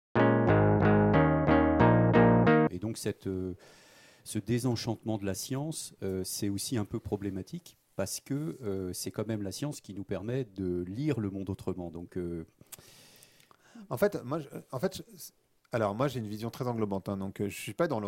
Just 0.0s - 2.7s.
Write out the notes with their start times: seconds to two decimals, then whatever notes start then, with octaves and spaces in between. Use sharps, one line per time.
0.16 A#2 G#3 C#4
0.47 G#1 G#2 G#3
0.80 G#1 G#2 G#3
1.13 D#2 D#3 C#4
1.47 D#2 D#3 C#4
1.80 A#1 A#2 A#3 D#4
2.14 A#1 A#2 A#3 D#4
2.47 D#3 A#3 D#4